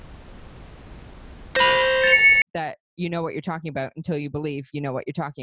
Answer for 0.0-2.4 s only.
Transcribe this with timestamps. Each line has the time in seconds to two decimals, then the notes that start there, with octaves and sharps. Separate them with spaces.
1.56 C5 B5 A#6 F7
2.04 A6 C#7 F7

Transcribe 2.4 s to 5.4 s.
that you know what you're talking about until you believe you know what you're talking